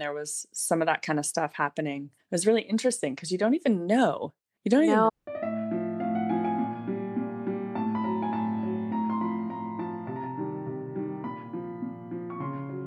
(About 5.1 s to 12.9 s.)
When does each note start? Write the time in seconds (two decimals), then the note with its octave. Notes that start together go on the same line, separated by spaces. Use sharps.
5.27 D5
5.35 D#5
5.42 A2 E5
5.71 F3
6.00 A2 F5
6.15 F#5
6.29 F3 G#5
6.44 G#5
6.58 A#2
6.87 G3
7.16 A#2
7.47 G3
7.75 A2 A5
7.95 B5
8.04 F#3 A#5
8.22 G#5
8.33 A2 A5
8.63 F#3
8.91 A2 A#5
9.10 C6
9.21 F3 B5
9.49 A2 A#5
9.79 F3 A5
10.07 C3 A5
10.16 A#5
10.24 A5
10.37 D#3 G3
10.67 C3
10.96 D#3 G3
11.24 A#2 B5
11.53 F3
11.82 A#2
12.11 F3
12.30 C#6
12.40 C#3 C6
12.69 F#3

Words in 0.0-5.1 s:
there was some of that kind of stuff happening it was really interesting because you don't even know you don't No.